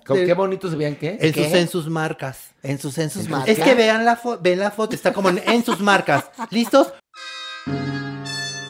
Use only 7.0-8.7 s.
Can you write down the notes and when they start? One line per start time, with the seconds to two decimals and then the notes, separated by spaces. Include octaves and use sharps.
7.14 E4 C5 D#6
7.67 G2 C#3 G#4
8.24 A5